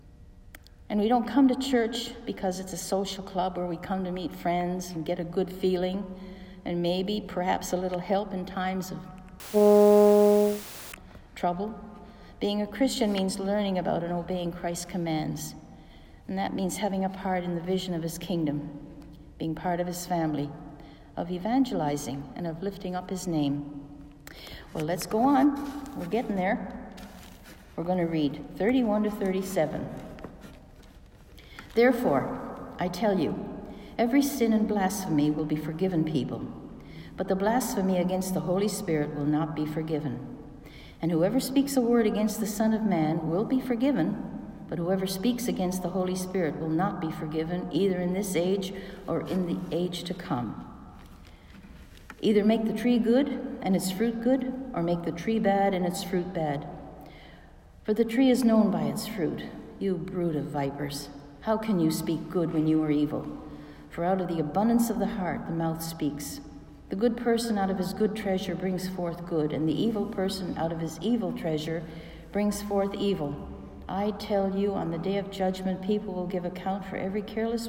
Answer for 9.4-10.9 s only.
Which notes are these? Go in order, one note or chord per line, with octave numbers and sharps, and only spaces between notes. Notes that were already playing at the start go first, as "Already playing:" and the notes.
G#3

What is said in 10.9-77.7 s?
trouble. Being a Christian means learning about and obeying Christ's commands. And that means having a part in the vision of his kingdom, being part of his family, of evangelizing, and of lifting up his name. Well, let's go on. We're getting there. We're going to read 31 to 37. Therefore, I tell you, every sin and blasphemy will be forgiven people, but the blasphemy against the Holy Spirit will not be forgiven. And whoever speaks a word against the Son of Man will be forgiven, but whoever speaks against the Holy Spirit will not be forgiven, either in this age or in the age to come. Either make the tree good and its fruit good, or make the tree bad and its fruit bad. For the tree is known by its fruit. You brood of vipers, how can you speak good when you are evil? For out of the abundance of the heart the mouth speaks. The good person out of his good treasure brings forth good, and the evil person out of his evil treasure brings forth evil. I tell you, on the day of judgment, people will give account for every careless